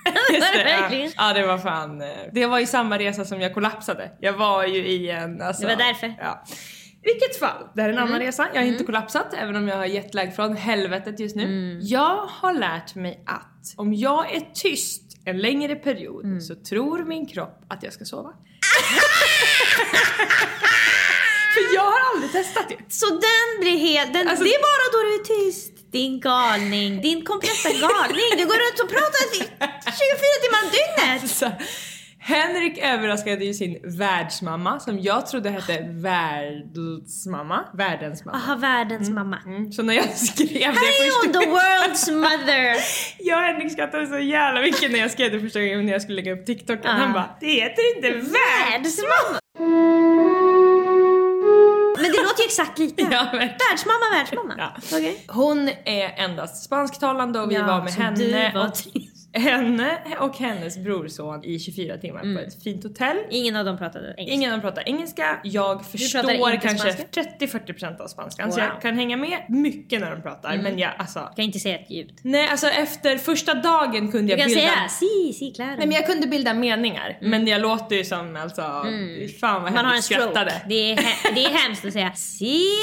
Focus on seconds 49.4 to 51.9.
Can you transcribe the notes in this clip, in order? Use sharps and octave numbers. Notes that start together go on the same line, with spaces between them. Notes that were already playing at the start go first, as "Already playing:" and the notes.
E4
F#4
F#4
G#4